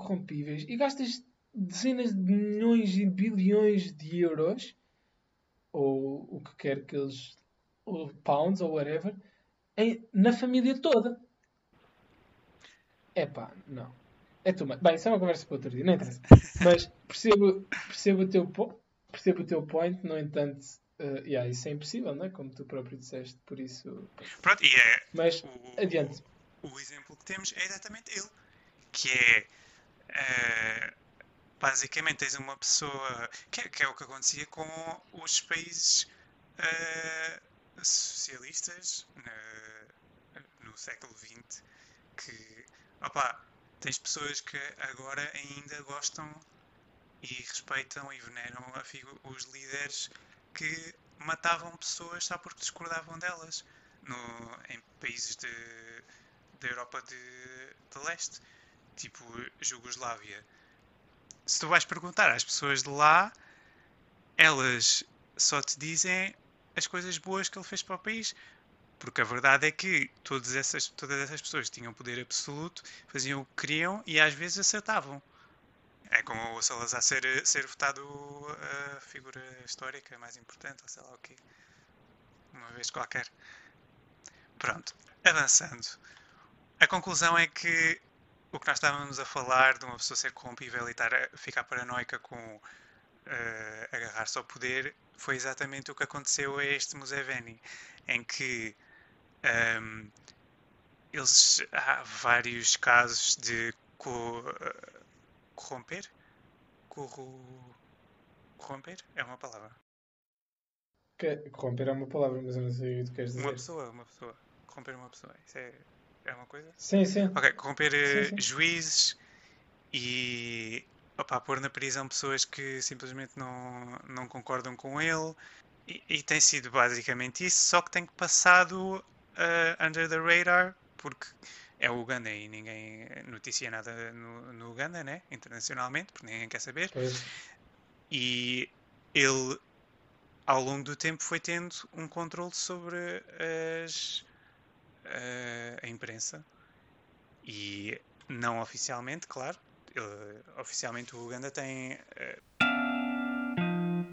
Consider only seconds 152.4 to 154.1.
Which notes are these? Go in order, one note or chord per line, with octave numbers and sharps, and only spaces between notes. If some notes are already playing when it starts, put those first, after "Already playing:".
B3 C#4 D4 E5 F5
F3 D#4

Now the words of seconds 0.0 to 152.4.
corrompíveis. E gastas dezenas de milhões e bilhões de euros, ou o que quer que eles, ou pounds ou whatever, em, na família toda. É pá, não. É tu, Bem, isso é uma conversa para outro dia, não interessa. Mas percebo, percebo, o, teu, percebo o teu point, no entanto, uh, yeah, isso é impossível, não é? Como tu próprio disseste, por isso. Pronto, e é. Mas, o, adiante. O, o, exemplo que temos é exatamente ele, que é. Uh, basicamente tens uma pessoa que é, que é, o que acontecia com os países uh, socialistas na, no século XX que opa, tens pessoas que agora ainda gostam e respeitam e veneram os líderes que matavam pessoas só porque discordavam delas. No, em países de, da Europa de, de leste tipo Jugoslávia. Se tu vais perguntar às pessoas de lá, elas só te dizem as coisas boas que ele fez para o país. Porque a verdade é que todas essas, todas essas pessoas tinham poder absoluto, faziam o que queriam e às vezes acertavam. É como o Salazar ser, ser votado a figura histórica mais importante, ou sei lá o quê. Uma vez qualquer. Pronto, avançando. A conclusão é que o que nós estávamos a falar de uma pessoa ser corrompível e estar a ficar paranoica com uh, agarrar-se ao poder foi exatamente o que aconteceu a este Museveni, em que um, eles há vários casos de co, corromper, corro, corromper é uma palavra. Que, corromper é uma palavra, mas eu não sei o que queres dizer. Uma pessoa, uma pessoa, corromper uma pessoa, isso é, é uma coisa? Sim, sim. Ok, corromper Sim, sim. juízes e opá, pôr na prisão pessoas que simplesmente não, não concordam com ele. E, e tem sido basicamente isso, só que tem passado uh, under the radar, porque é o Uganda e ninguém noticia nada no, no Uganda, né? internacionalmente, porque ninguém quer saber. Pois. E ele, ao longo do tempo, foi tendo um controle sobre as, eh, a imprensa e não oficialmente, claro. Ele- oficialmente o Uganda tem eh,